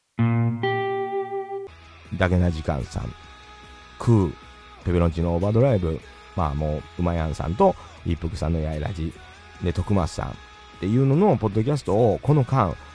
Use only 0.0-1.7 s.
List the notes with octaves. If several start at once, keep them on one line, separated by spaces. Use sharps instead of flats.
A#2
G4